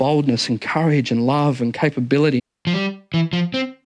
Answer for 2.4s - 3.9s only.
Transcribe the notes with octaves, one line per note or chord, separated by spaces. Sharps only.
F3
G3
E3
F3
C4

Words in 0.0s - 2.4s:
boldness and courage and love and capability